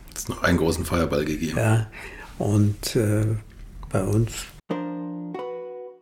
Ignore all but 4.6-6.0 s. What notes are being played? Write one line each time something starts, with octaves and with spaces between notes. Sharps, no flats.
F3 D4 A#4 C5
F#4 B4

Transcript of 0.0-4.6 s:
Es noch einen großen Feuerball gegeben. Ja, und äh, bei uns